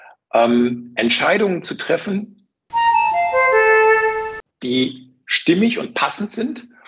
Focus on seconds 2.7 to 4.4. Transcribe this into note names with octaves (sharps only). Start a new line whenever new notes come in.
A#5
A5
F5
C5
A4